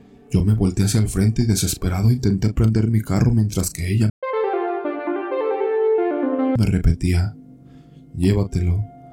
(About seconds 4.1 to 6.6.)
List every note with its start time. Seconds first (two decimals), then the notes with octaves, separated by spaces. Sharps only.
4.23 C5
4.33 A4
4.44 G4
4.53 F4
4.85 D4
4.99 D4
5.07 F4
5.16 G4
5.31 C5
5.41 A4
5.51 G4
5.60 A4
5.98 F4
6.11 D4
6.23 C4
6.38 C4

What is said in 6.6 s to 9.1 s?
me repetía, Llévatelo,